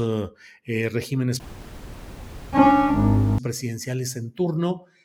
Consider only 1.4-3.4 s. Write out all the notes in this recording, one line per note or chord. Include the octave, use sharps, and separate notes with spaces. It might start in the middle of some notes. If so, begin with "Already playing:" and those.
C#4 D4
G#1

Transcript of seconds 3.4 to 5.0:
presidenciales en turno.